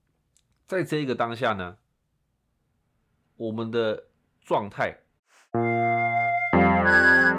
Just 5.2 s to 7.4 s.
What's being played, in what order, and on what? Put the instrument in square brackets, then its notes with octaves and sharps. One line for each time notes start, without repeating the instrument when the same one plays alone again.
[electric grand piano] A#2 [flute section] F5
[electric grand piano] F2 G3
[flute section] F#6 G#6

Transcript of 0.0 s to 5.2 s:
在这个当下呢，我们的状态